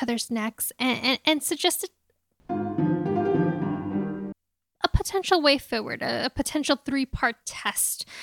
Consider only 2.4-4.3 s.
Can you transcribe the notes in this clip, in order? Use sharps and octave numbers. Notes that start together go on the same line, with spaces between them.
G#2 F4
F3
G#2 G4
F4
G4
F3
G2
D#3 G3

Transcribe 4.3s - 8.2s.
a potential way forward, a, potential three part test